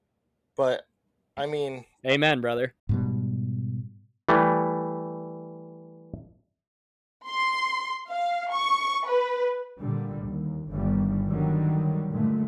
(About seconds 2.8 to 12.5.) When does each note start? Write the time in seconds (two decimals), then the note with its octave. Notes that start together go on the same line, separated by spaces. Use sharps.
2.89 G#2 B2 G3
4.29 E3 G3 A3
7.28 C6
8.09 F5
8.52 C#6
9.07 B4
9.80 A#2 D3 G3
10.23 D#2
10.70 G1 D#3 G3
11.27 D3 D#3 F#3 G3
12.10 G2 A#2 D3 G#3 A3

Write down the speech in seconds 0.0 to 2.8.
But I mean, Amen, brother.